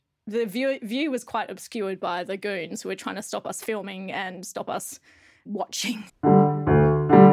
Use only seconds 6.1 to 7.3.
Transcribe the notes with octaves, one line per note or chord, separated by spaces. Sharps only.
D3 G3
D2
D3 G3